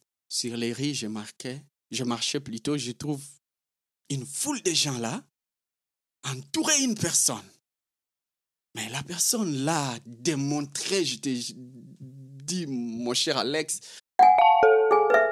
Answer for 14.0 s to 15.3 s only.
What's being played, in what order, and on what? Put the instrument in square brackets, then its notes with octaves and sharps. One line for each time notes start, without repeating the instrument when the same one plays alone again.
[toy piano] F#5 G#5
[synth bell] F5 A5
A4
[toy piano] G#4 G#5
B4 E5